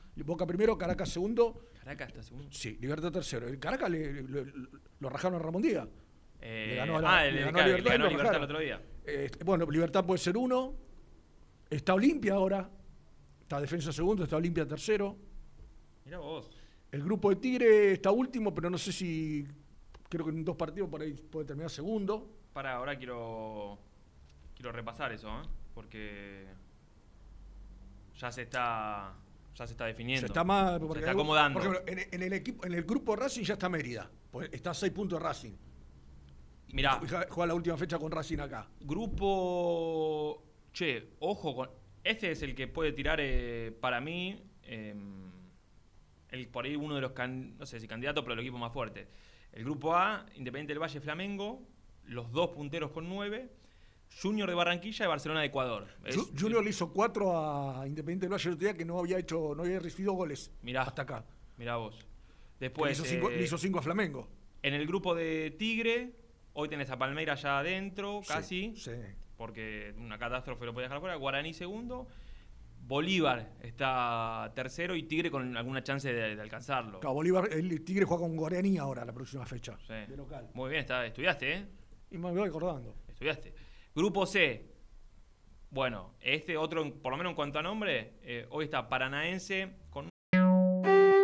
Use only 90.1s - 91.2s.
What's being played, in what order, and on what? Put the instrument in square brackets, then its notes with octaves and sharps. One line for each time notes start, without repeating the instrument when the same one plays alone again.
[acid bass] F#3
[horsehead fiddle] G4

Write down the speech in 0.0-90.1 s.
Boca primero, Caracas segundo. Caracas está segundo. Sí, Libertad tercero. El Caracas le- le- le- lo rajaron a Ramón Díaz. Eh, Le ganó a la- ah, le ganó Libertad le ganó a Libertad el otro día. Eh, bueno, Libertad puede ser uno. Está Olimpia ahora. Está Defensa segundo, está Olimpia tercero. Mira vos. El grupo de Tigre está último, pero no sé si. Creo que en dos partidos por ahí puede terminar segundo. Para, ahora quiero quiero repasar eso, ¿eh? Porque ya se está ya se está definiendo. Se está más. Se está acomodando. Por ejemplo, en, en el equipo, en el grupo Racing ya está Mérida. pues está a seis puntos de Racing. Mirá, Juega la última fecha con Racing acá. grupo che, ojo con este es el que puede tirar eh, para mí eh, el por ahí uno de los can- no sé si candidatos, pero el equipo más fuerte. El grupo A, Independiente del Valle Flamengo, los dos punteros con nueve, Junior de Barranquilla y Barcelona de Ecuador. Es- Ju- Junior le hizo cuatro a Independiente del Valle otro día que no había hecho, no había recibido goles Mirá. hasta acá. Mirá vos. Después, le, hizo cinco, eh, le hizo cinco a Flamengo. en el grupo de Tigre, hoy tenés a Palmeiras ya adentro, casi, Sí, sí. porque una catástrofe lo podía dejar fuera. Guaraní segundo. Bolívar está tercero y Tigre con alguna chance de, de alcanzarlo. Claro, Bolívar, el Tigre juega con Guaraní ahora la próxima fecha. Sí. De local. Muy bien, está, estudiaste, ¿eh? Y me voy acordando. Estudiaste. Grupo C. Bueno, este otro, por lo menos en cuanto a nombre, eh, hoy está Paranaense con